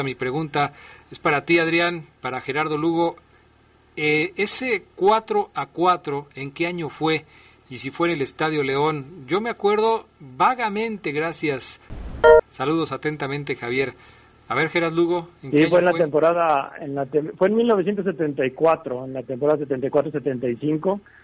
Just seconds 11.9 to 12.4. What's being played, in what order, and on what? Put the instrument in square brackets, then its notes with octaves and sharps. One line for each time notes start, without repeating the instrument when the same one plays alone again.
[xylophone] A#4 D#5 A#5 F6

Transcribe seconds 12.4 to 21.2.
Saludos atentamente, Javier. A ver, Geras Lugo. ¿en sí, fue en la temporada, en la fue en 1974, en la temporada 74-75,